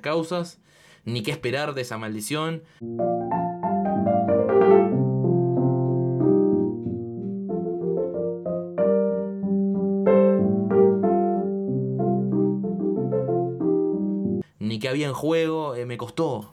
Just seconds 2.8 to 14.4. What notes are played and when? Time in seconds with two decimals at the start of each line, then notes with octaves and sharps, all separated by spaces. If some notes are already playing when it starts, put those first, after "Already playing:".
Already playing: A#2
2.99 F3 D5 F5
3.21 G5
3.31 F3 F5 A5
3.63 G3 F5 A5
3.85 D#5 G5
3.96 A2
4.06 D5 F5
4.28 A2 A#4 D5
4.39 C5
4.49 G4 A#4
4.60 G3 G4
4.71 F4 A4
4.92 C3
5.24 F3
5.57 C3
5.88 F3
6.20 G3 D#4 G4
6.52 A#2
6.86 A#2
7.17 G3
7.49 F3 F4 A4
7.65 F4 A4
7.81 F3 G4 A#4
7.97 A4 C5
8.14 F3 A#4 D5
8.45 F3 C5 D#5
8.78 G3 A#4 D5
9.10 G3
9.43 G3
9.74 G3
10.06 G3 A4 C5
10.39 A2
10.70 G3 G4 A#4
11.03 G3 F4 A4
11.36 G3
11.68 C3
11.99 G3 F4 A4
12.32 G3 D#4 G4
12.63 F3 F4 A4
12.79 D#4 G4
12.96 C3 F4 A4
13.12 A4 C5
13.28 F3 F4 A4
13.60 F3 D#4 G4
13.92 G3
14.25 A#2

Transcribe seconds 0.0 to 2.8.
causas, ni qué esperar de esa maldición,